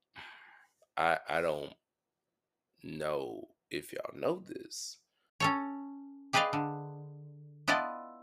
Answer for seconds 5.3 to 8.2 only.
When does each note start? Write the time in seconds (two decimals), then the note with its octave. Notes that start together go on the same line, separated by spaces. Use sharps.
5.40 C#4 A4 C#5
6.33 G4 G#4 B4 D5 D#5 F5
6.53 D3
7.68 B3 E4 F4 D5 D#5 A5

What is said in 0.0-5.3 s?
I I don't know if y'all know this,